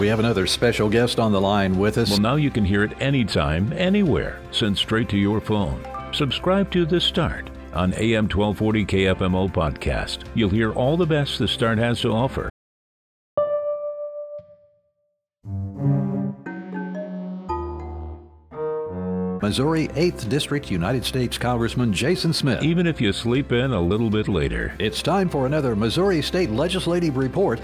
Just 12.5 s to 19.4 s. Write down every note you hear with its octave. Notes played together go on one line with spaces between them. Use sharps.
D5
G2
C#3 G3
F#3 C#4 E4 F#5
C#4 D#4 G#4
D#5
D#2 F4 A5 D#6
F#5
D#3
F#2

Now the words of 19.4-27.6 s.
Missouri 8th District United States Congressman Jason Smith. Even if you sleep in a little bit later. It's time for another Missouri State Legislative Report.